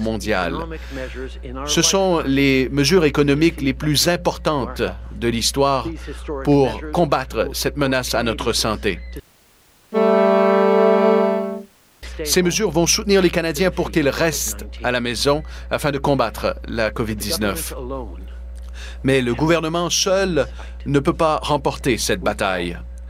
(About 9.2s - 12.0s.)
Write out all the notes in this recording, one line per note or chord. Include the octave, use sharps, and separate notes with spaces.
G3 A3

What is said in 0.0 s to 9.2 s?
mondiale. Ce sont les mesures économiques les plus importantes de l'histoire pour combattre cette menace à notre santé.